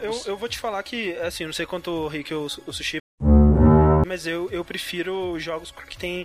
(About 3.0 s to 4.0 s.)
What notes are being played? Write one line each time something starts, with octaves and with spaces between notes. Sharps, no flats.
D2
D#2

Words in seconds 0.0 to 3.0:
Eu, eu, eu vou te falar que, assim, não sei quanto Rick o, o sushi,